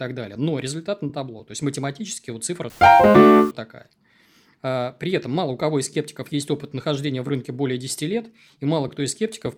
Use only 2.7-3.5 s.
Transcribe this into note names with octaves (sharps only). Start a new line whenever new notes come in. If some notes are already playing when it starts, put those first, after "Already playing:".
F5 G5 A#5
G#3 C5
A3 D4 F#4